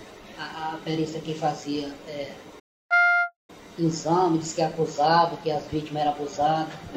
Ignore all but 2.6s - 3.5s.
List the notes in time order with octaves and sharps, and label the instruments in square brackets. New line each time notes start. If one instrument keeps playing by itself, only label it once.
[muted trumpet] F5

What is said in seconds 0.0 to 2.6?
a, a perícia que fazia é,